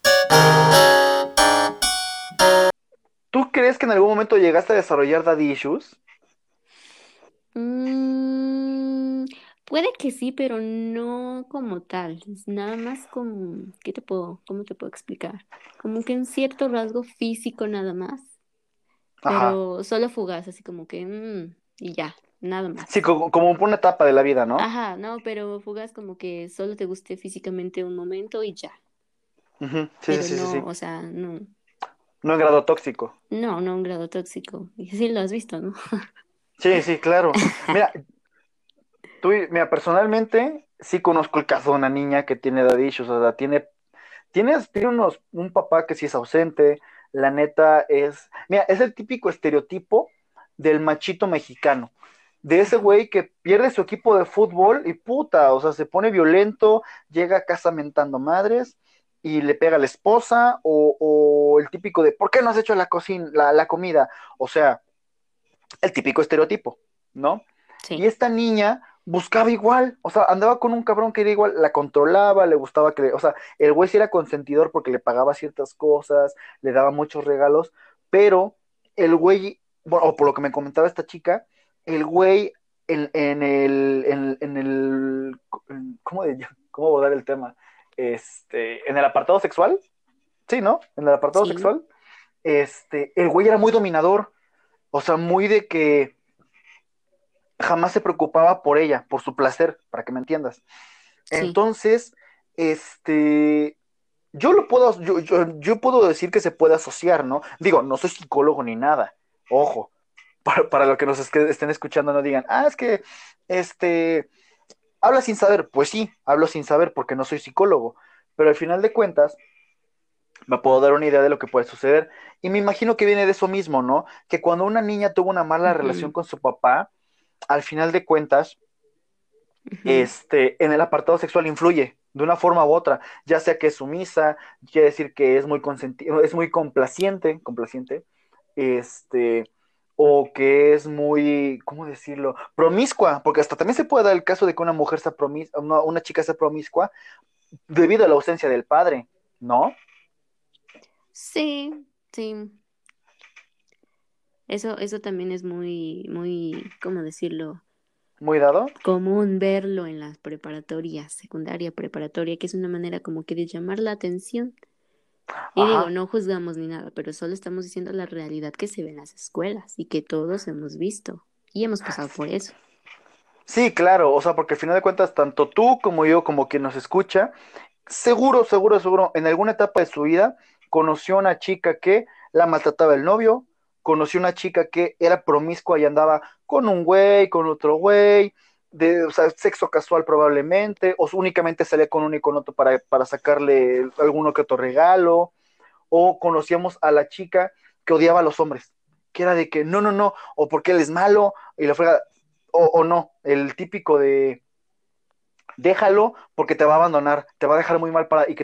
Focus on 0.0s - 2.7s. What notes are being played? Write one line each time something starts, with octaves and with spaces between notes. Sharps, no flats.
C#5 D5 F#5
C2 G#2 D#3 G#3 A#4 C5
C#4 D#4 F#4 G#4 A4 B4
G#2 D4 G5 C#6
F#5 C#6 D6
F#3 D#4 F4